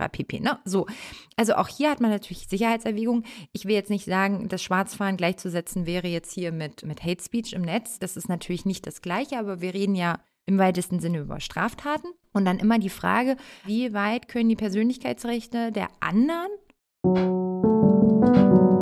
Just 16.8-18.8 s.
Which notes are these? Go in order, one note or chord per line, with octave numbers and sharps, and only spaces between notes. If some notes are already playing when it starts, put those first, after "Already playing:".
F#3
A3
G3
A3
B3
G3
F#3